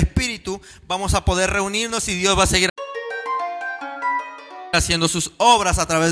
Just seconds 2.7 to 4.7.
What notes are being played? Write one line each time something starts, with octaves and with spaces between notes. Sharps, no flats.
C#5
A#4
G5
C6
F4
G5
C#4
B5
D#5
D5
F#4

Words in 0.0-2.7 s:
Espíritu, vamos a poder reunirnos y Dios va a seguir